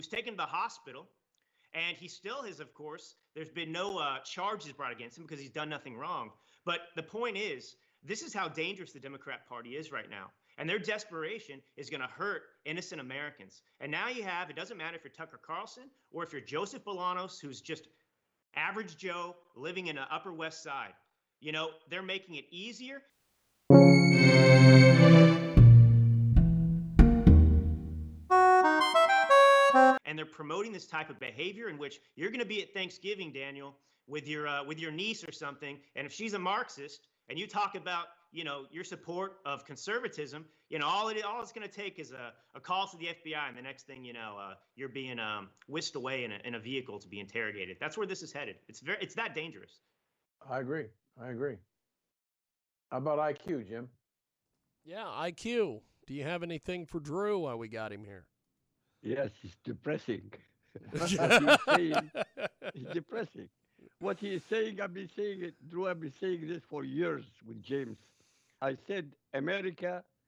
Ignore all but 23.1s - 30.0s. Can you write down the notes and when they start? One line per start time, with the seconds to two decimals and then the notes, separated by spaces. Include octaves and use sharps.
23.70 C#3 F3 C#4 C#7
24.09 C3 C5 C#7
24.87 E3 D5
25.57 A#2
26.36 E3
26.99 A#3
27.27 D#2
28.31 F#4
28.64 D#4
28.80 C6
28.95 E5
29.09 G5
29.30 C#5
29.74 C4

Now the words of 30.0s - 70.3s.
and they're promoting this type of behavior in which you're going to be at Thanksgiving, Daniel, with your uh, with your niece or something, and if she's a Marxist and you talk about you know your support of conservatism you know all it all it's going to take is a, a call to the fbi and the next thing you know uh, you're being um, whisked away in a, in a vehicle to be interrogated. That's where this is headed. It's very it's that dangerous. I agree. I agree. How about iq jim yeah iq do you have anything for drew while we got him here yes it's depressing he's saying is depressing what he is saying, I've been saying it, Drew, I've been saying this for years with James. I said, America,